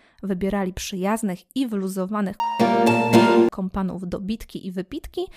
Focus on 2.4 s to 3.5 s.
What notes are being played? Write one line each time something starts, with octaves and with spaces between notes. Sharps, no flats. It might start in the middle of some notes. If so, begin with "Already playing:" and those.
Already playing: A#5
G3 A#3 F4
A#2 A5
G3 A#3 F4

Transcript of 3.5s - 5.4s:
kompanów do bitki i wypitki